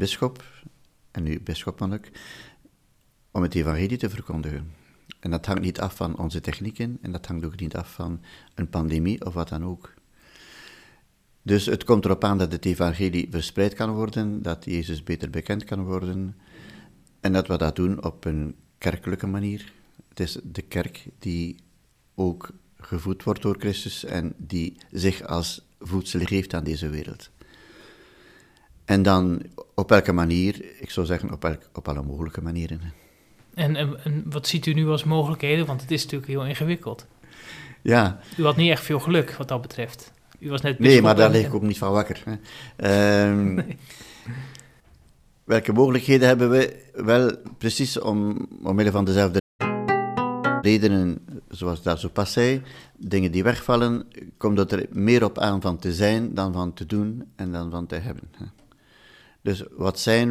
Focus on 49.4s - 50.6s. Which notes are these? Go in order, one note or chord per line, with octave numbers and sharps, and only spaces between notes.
B2 G#3 G#4
G4
B3
B2 C#4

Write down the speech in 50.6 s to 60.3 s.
redenen, zoals daar zo pas zei, dingen die wegvallen, komt het er meer op aan van te zijn dan van te doen en dan van te hebben. Dus wat zijn